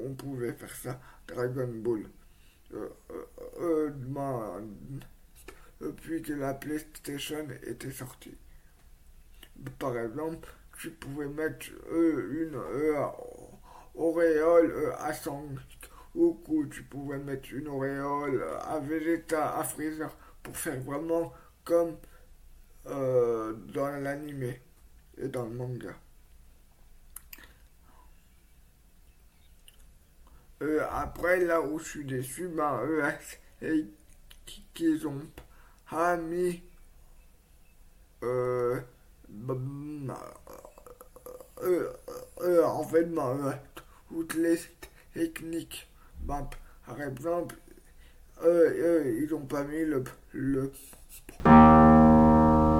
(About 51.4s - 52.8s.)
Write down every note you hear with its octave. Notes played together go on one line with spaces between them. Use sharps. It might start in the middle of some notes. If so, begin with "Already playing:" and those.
D#2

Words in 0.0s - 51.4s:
on pouvait faire ça, Dragon Ball. Euh, euh, euh, depuis que la PlayStation était sortie. Par exemple, tu pouvais mettre une auréole à sang ou tu pouvais mettre une auréole à Vegeta, à Freezer pour faire vraiment comme dans l'anime et dans le manga. Euh, après, là où je suis déçu, ben, eux, qu'ils ont mis euh, ben, euh, euh, en fait, ben, toutes les techniques. Ben, par exemple, eux, ils ont pas mis le, le